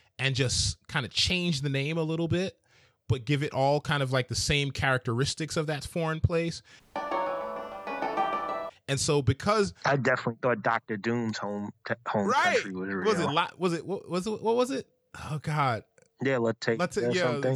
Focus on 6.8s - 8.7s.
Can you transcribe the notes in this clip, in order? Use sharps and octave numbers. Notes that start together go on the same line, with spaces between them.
D4 D5
F#3 C#5
E3
A3
D4
G3
C#4 B4
E3 A4
E3 G4
E3 D5
G3 E5